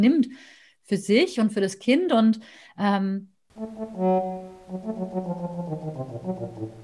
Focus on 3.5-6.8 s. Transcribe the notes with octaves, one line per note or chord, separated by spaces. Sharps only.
A3
A3
F#3
F#3
A3
F#3
F#3
F3
F3
F3
D#3
D#3
C3
A#2
F#3
A#2
A2